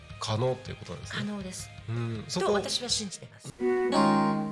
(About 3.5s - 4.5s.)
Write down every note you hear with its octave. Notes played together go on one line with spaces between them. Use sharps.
B3 F#4
D#3 G#3 C#4 D#4 F4 G5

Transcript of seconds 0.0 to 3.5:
可能っていうことなんですね。可能です。うん、そこと私は信じてます。